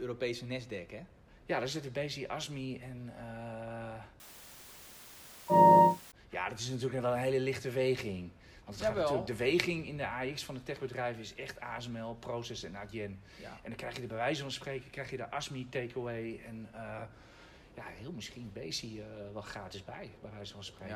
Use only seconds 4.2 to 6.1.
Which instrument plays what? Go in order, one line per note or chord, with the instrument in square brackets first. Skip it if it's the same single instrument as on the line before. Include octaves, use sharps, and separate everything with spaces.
[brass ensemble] G#1 F3 D5 A#5